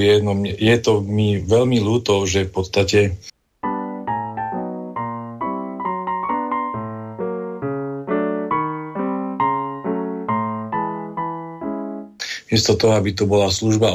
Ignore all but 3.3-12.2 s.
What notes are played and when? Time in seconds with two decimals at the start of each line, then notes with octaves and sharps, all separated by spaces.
3.63 G3 B3 D4 A5 B5
4.07 A2 G#5 A#5
4.37 G5 A5
4.52 F#3 B3 D#4
4.96 A#2 A#5 C6
5.41 G3 C4 E4 B5 C#6
5.80 B5
5.84 F#3 A#5 C6
6.07 A#5 C6
6.23 C#6
6.29 B3 D4 A#5 C6
6.51 A#5 C6
6.74 A2
7.18 F#3 A#3
7.62 C#3
8.07 F#3 A3 D4
8.51 D#3 B5 C#6
8.95 G3 C4
9.40 C#3 A#5 C6
9.84 F#3 A3 C#4
10.28 A2 A#5 C6
10.72 E3 G#3 A5 B5
11.17 E3 A5 B5
11.61 G#3 C#4 E4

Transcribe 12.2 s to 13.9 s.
miesto toho, aby to bola služba